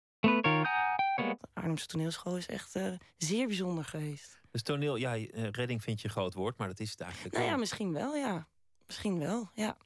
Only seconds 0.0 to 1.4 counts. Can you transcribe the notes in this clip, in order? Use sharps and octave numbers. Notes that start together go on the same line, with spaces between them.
A3 B3 B4
D#3 F4 A#4 C#5
F#5 G#5 A#5 D#6 G6
G5
G3 G#3 A#3 B3 C#5